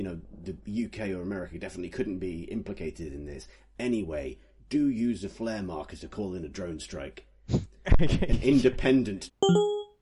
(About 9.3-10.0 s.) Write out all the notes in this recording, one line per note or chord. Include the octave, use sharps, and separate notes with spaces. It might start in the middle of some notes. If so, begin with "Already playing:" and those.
G4
F3
G#4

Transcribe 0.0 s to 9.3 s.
know, the UK or America definitely couldn't be implicated in this. Anyway, do use a flare marker to call in a drone strike. An independent